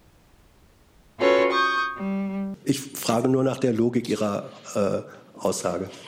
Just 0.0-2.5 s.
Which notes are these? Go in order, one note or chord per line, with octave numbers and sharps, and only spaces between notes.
C#4 F4 F#4 A4 B4 C#5
C#6 D#6 G6
G3